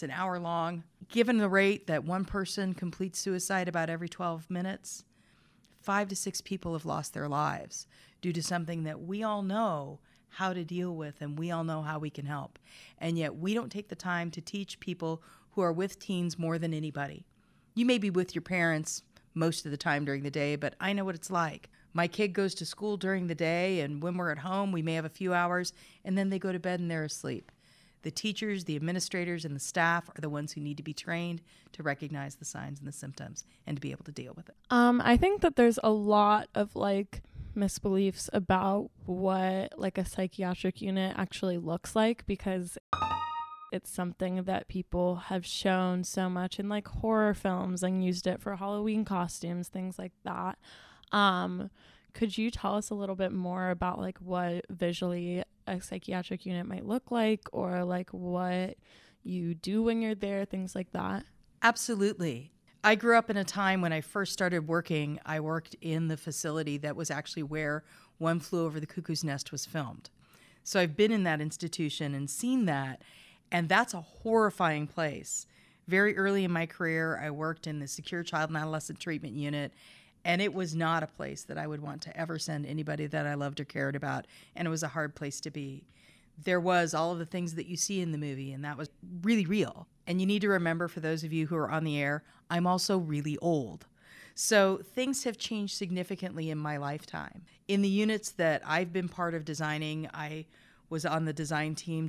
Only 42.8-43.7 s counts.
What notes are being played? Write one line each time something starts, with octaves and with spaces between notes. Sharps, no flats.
D#6
A5
A#5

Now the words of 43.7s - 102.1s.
it's something that people have shown so much in like horror films and used it for Halloween costumes, things like that. Um, could you tell us a little bit more about like what visually a psychiatric unit might look like or like what you do when you're there, things like that? Absolutely. I grew up in a time when I first started working, I worked in the facility that was actually where One Flew Over the Cuckoo's Nest was filmed. So I've been in that institution and seen that, and that's a horrifying place. Very early in my career, I worked in the Secure Child and Adolescent Treatment Unit, and it was not a place that I would want to ever send anybody that I loved or cared about, and it was a hard place to be. There was all of the things that you see in the movie, and that was really real. And you need to remember, for those of you who are on the air, I'm also really old. So things have changed significantly in my lifetime. In the units that I've been part of designing, I was on the design team